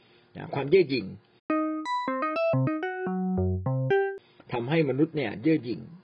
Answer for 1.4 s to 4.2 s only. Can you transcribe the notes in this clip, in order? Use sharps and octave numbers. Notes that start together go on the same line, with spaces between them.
D#4
B5
C4
D#4
E5
C3
D#4
F#4
F#3
F#2
C3
G4